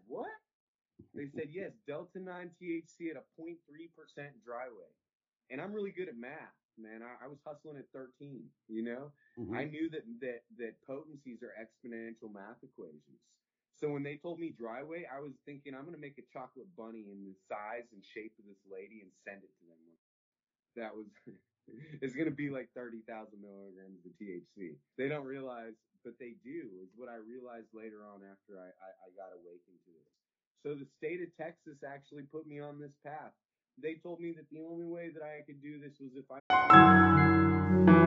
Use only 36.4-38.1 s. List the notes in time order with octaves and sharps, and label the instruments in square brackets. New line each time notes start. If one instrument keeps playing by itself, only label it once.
[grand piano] F#5 C6
[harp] F#2 D3 G#5 [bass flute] E4 [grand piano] E6 G#6
[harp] D3 C7
[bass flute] F#3
[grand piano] E3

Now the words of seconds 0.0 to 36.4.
what? They said yes, delta nine THC at a 0.3% dry weight. And I'm really good at math man. I, I was hustling at 13. You know, mm-hmm. I knew that that that potencies are exponential math equations. So when they told me dry weight, I was thinking I'm gonna make a chocolate bunny in the size and shape of this lady and send it to them. That was. it's to be like 30,000 milligrams of THC. They don't realize, but they do, is what I realized later on after I, I, I got awakened to this. So the state of Texas actually put me on this path they told me that the only way that I could do this was if I